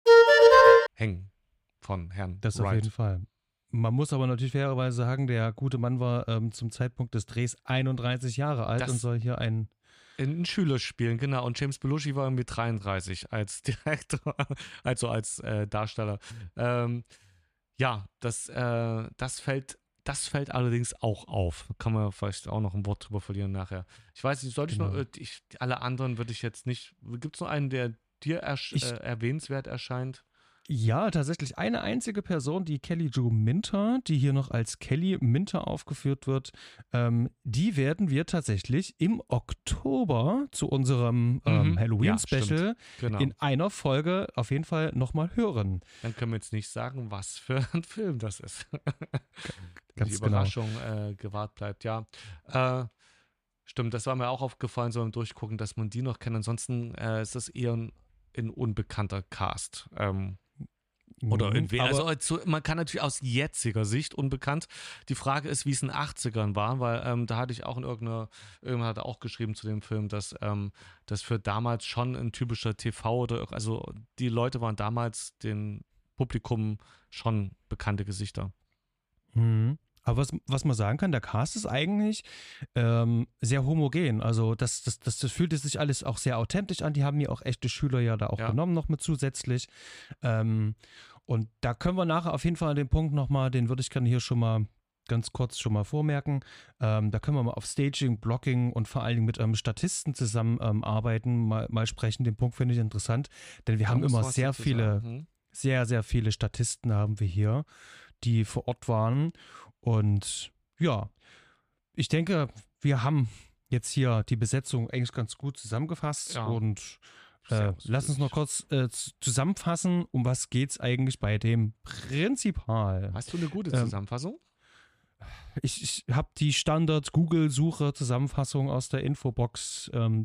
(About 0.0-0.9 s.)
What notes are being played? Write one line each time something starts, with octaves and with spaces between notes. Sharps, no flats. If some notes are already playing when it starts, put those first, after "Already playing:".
A#4
D5
A#4
C5
A#4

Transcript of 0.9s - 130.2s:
hängen von Herrn Das Wright. auf jeden Fall. Man muss aber natürlich fairerweise sagen, der gute Mann war ähm, zum Zeitpunkt des Drehs 31 Jahre alt das und soll hier ein in Schüler spielen, genau. Und James Belushi war irgendwie 33 als Direktor, also als äh, Darsteller. Ähm, ja, das, äh, das fällt das fällt allerdings auch auf. Kann man vielleicht auch noch ein Wort drüber verlieren nachher. Ich weiß nicht, sollte genau. ich noch, äh, ich, alle anderen würde ich jetzt nicht. Gibt es noch einen, der dir ich, äh, erwähnenswert erscheint? Ja, tatsächlich eine einzige Person, die Kelly Jo Minter, die hier noch als Kelly Minter aufgeführt wird, ähm, die werden wir tatsächlich im Oktober zu unserem ähm, mhm. Halloween-Special ja, genau. in einer Folge auf jeden Fall nochmal hören. Dann können wir jetzt nicht sagen, was für ein Film das ist. Ganz die genau. Überraschung genau. äh, gewahrt bleibt, ja. Äh, stimmt, das war mir auch aufgefallen, so beim Durchgucken, dass man die noch kennt. Ansonsten äh, ist das eher ein, ein unbekannter Cast. Ähm, oder mhm, irgendwie. Also, also, man kann natürlich aus jetziger Sicht unbekannt. Die Frage ist, wie es in den 80ern war, weil ähm, da hatte ich auch in irgendeiner, irgendwann hat auch geschrieben zu dem Film, dass ähm, das für damals schon ein typischer TV oder also die Leute waren damals dem Publikum schon bekannte Gesichter. Mhm. Aber was, was man sagen kann, der Cast ist eigentlich ähm, sehr homogen. Also das, das, das, das fühlte sich alles auch sehr authentisch an. Die haben ja auch echte Schüler ja da auch ja. genommen, noch mit zusätzlich. Ähm, und da können wir nachher auf jeden Fall an den Punkt nochmal, den würde ich gerne hier schon mal ganz kurz schon mal vormerken. Ähm, da können wir mal auf Staging, Blocking und vor allen Dingen mit ähm, Statisten zusammenarbeiten, ähm, mal, mal sprechen. Den Punkt finde ich interessant, denn wir da haben immer sehr viele, hm? sehr, sehr viele Statisten haben wir hier die vor Ort waren. Und ja, ich denke, wir haben jetzt hier die Besetzung eigentlich ganz gut zusammengefasst ja. und äh, lass uns noch kurz äh, zusammenfassen, um was geht es eigentlich bei dem Prinzipal. Hast du eine gute ähm, Zusammenfassung? Ähm, ich, ich habe die Standard-Google-Suche-Zusammenfassung aus der Infobox, ähm,